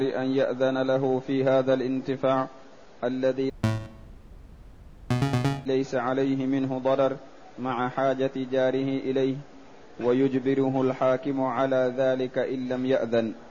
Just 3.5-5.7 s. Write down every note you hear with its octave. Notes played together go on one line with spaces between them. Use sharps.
A2
B2
C#3
B2
C#3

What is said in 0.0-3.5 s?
أن يأذن له في هذا الانتفاع الذي